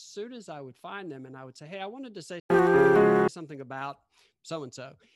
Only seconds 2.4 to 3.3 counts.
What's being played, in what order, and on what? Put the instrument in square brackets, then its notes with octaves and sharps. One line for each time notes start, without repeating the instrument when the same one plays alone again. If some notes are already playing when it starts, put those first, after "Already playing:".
[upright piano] F3 [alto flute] G4
[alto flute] F#4
G4
[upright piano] C#3
[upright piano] G#3 [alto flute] F#4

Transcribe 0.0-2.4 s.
soon as i would find them and i would say hey i wanted to say